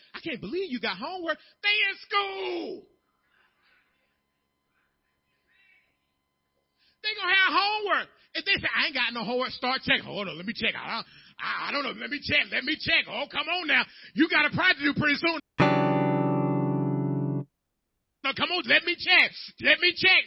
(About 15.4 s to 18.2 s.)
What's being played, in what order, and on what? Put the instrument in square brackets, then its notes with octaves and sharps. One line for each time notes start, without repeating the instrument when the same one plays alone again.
[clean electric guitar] C#3 E3 F#3 D4 G4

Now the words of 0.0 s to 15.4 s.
I can't believe you got homework. They in school. They gonna have homework. If they say, I ain't got no homework, start checking. Hold on, let me check. I, I, don't know. Let me check. Let me check. Oh, come on now. You got a project to do pretty soon.